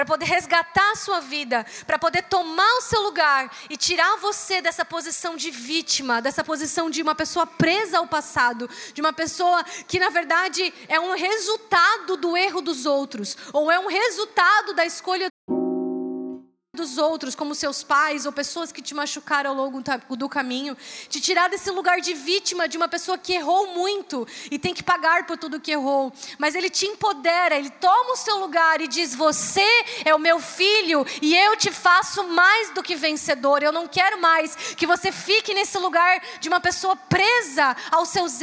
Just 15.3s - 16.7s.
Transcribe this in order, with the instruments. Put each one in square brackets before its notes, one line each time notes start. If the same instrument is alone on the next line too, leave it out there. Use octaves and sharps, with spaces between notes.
[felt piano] F#3 C4 D#4 F4